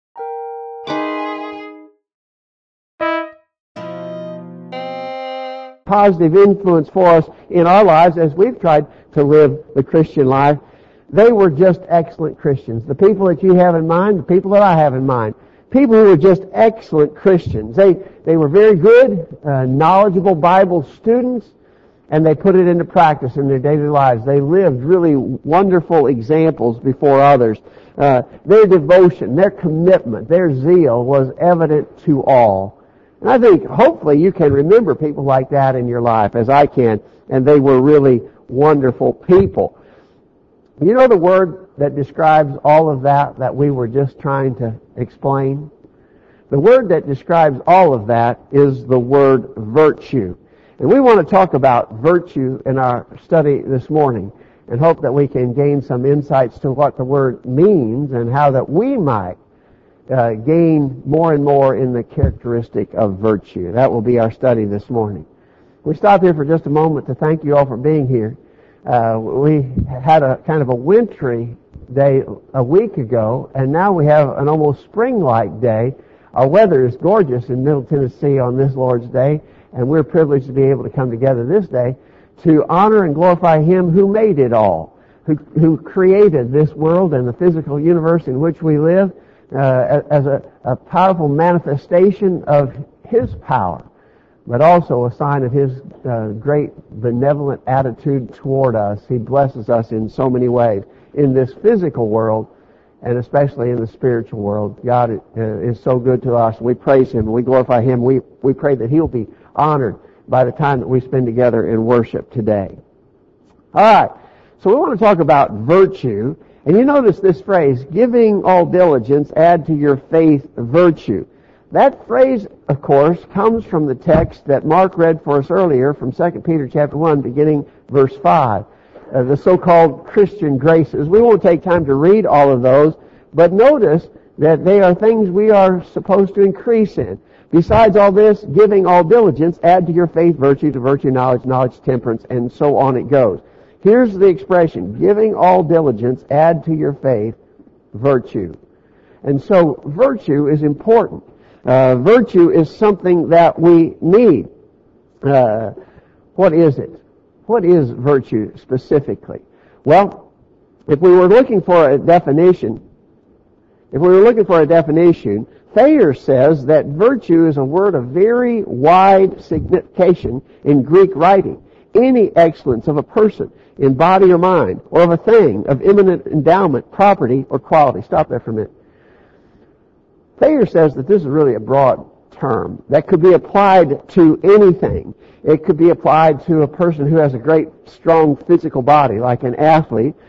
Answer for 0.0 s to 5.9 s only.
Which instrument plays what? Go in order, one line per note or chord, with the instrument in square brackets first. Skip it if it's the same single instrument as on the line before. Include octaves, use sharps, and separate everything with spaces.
[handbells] A#4 G5 A#5
[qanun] D#4 B4 D6 [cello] G#4 [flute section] E5 G#5 C6
[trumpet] E4 [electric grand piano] D#5
[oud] B2 F3 E4 [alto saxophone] D#5
[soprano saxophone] C4 [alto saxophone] D#5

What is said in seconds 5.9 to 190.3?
positive influence for us in our lives as we've tried to live the Christian life. They were just excellent Christians. The people that you have in mind, the people that I have in mind. People who were just excellent Christians. They, they were very good, uh, knowledgeable Bible students and they put it into practice in their daily lives. They lived really wonderful examples before others. Uh, their devotion, their commitment, their zeal was evident to all. And I think hopefully you can remember people like that in your life as I can, and they were really wonderful people. You know the word that describes all of that that we were just trying to explain? The word that describes all of that is the word virtue. And we want to talk about virtue in our study this morning and hope that we can gain some insights to what the word means and how that we might uh, gain more and more in the characteristic of virtue. That will be our study this morning. We stop here for just a moment to thank you all for being here. Uh, we had a kind of a wintry day a week ago, and now we have an almost spring-like day. Our weather is gorgeous in Middle Tennessee on this Lord's Day, and we're privileged to be able to come together this day to honor and glorify Him who made it all, who, who created this world and the physical universe in which we live uh, as a, a powerful manifestation of His power, but also a sign of His uh, great benevolent attitude toward us. He blesses us in so many ways in this physical world and especially in the spiritual world. God uh, is so good to us. We praise Him. We glorify Him. We, we pray that He'll be honored by the time that we spend together in worship today. Alright, so we want to talk about virtue. And you notice this phrase, giving all diligence, add to your faith virtue. That phrase, of course, comes from the text that Mark read for us earlier from 2 Peter chapter 1, beginning verse 5. Uh, the so-called Christian graces. We won't take time to read all of those, but notice that they are things we are supposed to increase in. Besides all this, giving all diligence, add to your faith virtue, to virtue knowledge, knowledge temperance, and so on it goes. Here's the expression, giving all diligence, add to your faith virtue. And so virtue is important. Uh, virtue is something that we need. Uh, what is it? What is virtue specifically? Well, if we were looking for a definition, if we were looking for a definition, Thayer says that virtue is a word of very wide signification in Greek writing. Any excellence of a person in body or mind, or of a thing of eminent endowment, property, or quality. Stop there for a minute. Thayer says that this is really a broad term that could be applied to anything. It could be applied to a person who has a great, strong physical body, like an athlete,